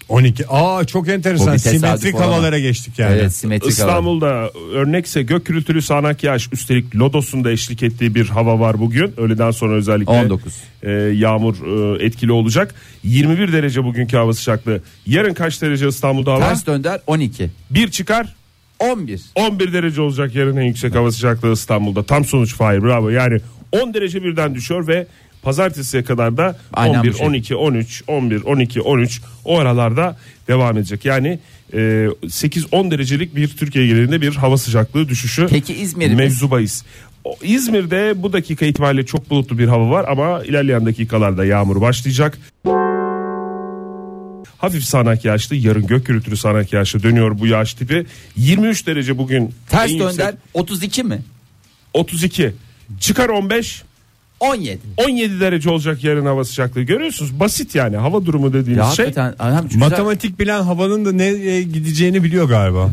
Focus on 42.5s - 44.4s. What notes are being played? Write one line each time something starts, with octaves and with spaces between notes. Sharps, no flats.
G3 F#4 A4 C5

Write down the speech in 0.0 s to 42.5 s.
12. Aa çok Bu enteresan. bir tesadüf Simetrik olamaz. havalara geçtik yani. Evet simetrik hava. İstanbul'da örnekse gök gürültülü sağanak yağış üstelik Lodos'un da eşlik ettiği bir hava var bugün. Öğleden sonra özellikle 19. e, yağmur e, etkili olacak. 21 derece bugünkü hava sıcaklığı. Yarın kaç derece İstanbul'da hava? Ters dönder 12. Bir çıkar 11. 11 derece olacak yarın en yüksek hava sıcaklığı İstanbul'da. Tam sonuç Fahir bravo. Yani 10 derece birden düşüyor ve pazartesiye kadar da Aynen 11, bu şey. 12, 13, 11, 12, 13 o aralarda devam edecek. Yani e, 8-10 derecelik bir Türkiye genelinde bir hava sıcaklığı düşüşü Peki İzmir'imiz? mevzu bahis. İzmir'de bu dakika itibariyle çok bulutlu bir hava var ama ilerleyen dakikalarda yağmur başlayacak.